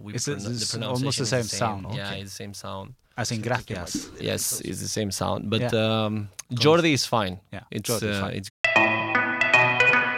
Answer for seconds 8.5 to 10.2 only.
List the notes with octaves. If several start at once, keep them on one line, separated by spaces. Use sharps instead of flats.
E5
A2 D#5
B3
E5
B2 D#5
B4
B3